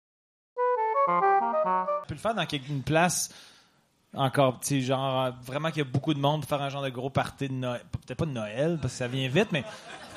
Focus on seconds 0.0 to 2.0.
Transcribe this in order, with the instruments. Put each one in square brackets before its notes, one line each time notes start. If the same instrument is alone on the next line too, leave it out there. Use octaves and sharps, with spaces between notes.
[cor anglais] B4
A4
C#5
F3
G4
A#3
D#5
F#3
D5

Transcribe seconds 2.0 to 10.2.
pu le faire dans quelque- une place encore, tu sais, genre, euh, vraiment qu'il y a beaucoup de monde pour faire un genre de gros party de Noël. Peut-être pas de Noël, parce que ça vient vite, mais